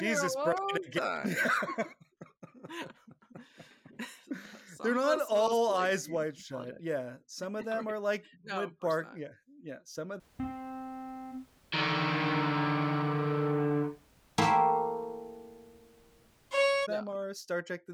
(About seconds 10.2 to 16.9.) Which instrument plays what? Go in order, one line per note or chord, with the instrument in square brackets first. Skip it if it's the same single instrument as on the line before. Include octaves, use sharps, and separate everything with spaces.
[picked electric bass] C4
[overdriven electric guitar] D3 D#3
[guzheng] A3 A#3 E4 G4 C5
[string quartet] C#5